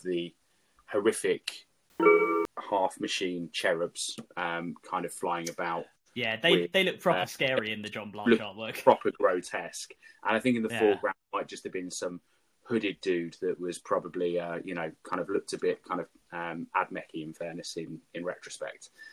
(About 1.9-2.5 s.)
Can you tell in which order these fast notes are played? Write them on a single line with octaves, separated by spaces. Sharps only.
E4 B4 G#4